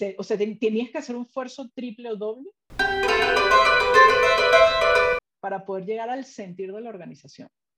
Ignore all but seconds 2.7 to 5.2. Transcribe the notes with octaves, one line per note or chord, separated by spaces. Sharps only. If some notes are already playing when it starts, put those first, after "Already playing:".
G4
B4
F4 A4
G4 B4
B4 D5
C5 E5
B4 D5
G4 B4
A4 C5
B4 D5
C5 E5
B4 D5
C5 E5
B4 D5
B4 D5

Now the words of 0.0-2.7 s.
o sea, tenías que hacer un esfuerzo triple o doble